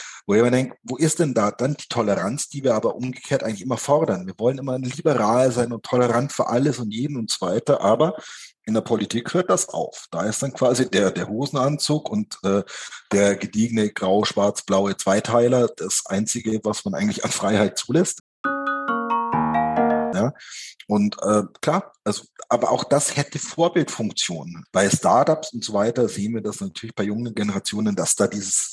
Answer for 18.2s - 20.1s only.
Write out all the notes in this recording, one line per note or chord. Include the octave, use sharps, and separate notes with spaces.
C#4 D#6 F#6
D#6 F#6
A#3 C#6 F6
A#5 C#6
D#2 G#5 B5
F5 G#5
A#3 D#5 F#5
D#5